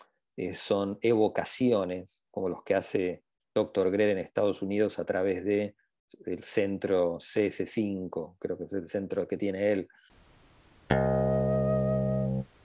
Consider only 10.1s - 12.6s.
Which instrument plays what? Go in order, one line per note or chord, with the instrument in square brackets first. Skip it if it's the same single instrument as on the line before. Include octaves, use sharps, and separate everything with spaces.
[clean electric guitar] C2 [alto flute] D#5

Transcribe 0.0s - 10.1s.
eh, son evocaciones, como los que hace Dr. Grer en Estados Unidos a través de el centro CS5, creo que es el centro que tiene él,